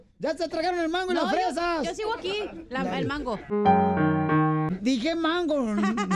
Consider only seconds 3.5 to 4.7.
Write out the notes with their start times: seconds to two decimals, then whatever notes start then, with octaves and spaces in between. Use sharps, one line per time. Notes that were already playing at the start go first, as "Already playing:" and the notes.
Already playing: G#3
3.65 F#2 G5
3.97 D#3
4.29 D#3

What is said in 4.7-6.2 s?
Dije mango,